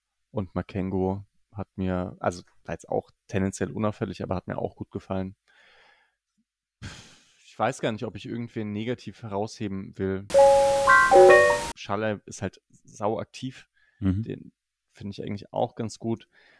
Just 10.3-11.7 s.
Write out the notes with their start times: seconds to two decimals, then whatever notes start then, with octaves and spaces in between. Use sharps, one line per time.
10.34 C#5 G#5
10.87 C6 C#6 F6 G6 B6
11.11 F#4 B4 C#5 G5
11.29 B4 D5 C#6 A#6 D#7
11.50 A#5